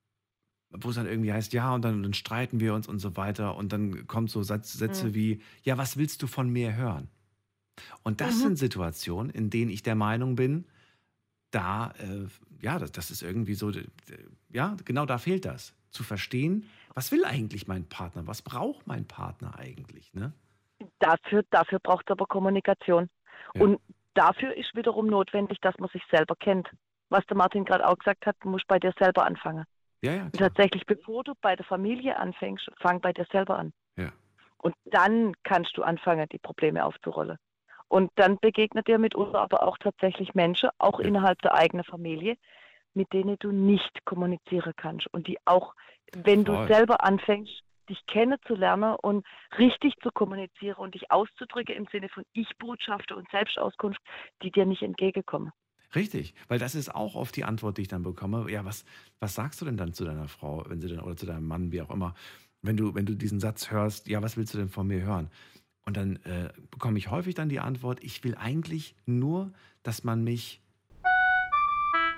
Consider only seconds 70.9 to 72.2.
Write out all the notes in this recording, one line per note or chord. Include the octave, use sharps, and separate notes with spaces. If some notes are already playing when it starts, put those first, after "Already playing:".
F#5
D6
D6
E4